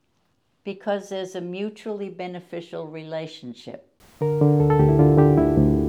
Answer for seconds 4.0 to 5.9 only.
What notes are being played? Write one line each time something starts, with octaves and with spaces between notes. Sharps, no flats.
D3 A#4
D3
D2 A4
A4
D2 G4
E4
D3 F4
D3 G4
D2 E4
D2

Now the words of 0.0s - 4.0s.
because there's a mutually beneficial relationship.